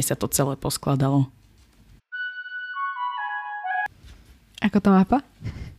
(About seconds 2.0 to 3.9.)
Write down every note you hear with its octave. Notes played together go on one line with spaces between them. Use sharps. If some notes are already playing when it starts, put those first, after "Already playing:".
F#6
F#6
C#6
B5
B5
G#5
F#5
G#5